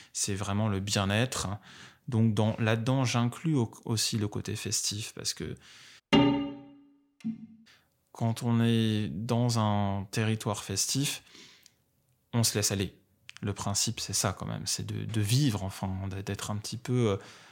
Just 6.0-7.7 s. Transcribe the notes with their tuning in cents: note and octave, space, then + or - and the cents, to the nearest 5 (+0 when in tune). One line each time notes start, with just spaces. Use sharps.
C#4 +35 G4 +45